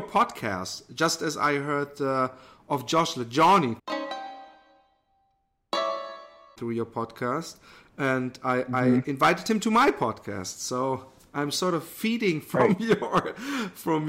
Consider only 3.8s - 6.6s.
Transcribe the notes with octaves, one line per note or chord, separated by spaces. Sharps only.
C#4 D#4 C5
G5
C#5 D5 E5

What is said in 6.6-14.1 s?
through your podcast, and I, mm-hmm. I, invited him to my podcast. So I'm sort of feeding from right. your from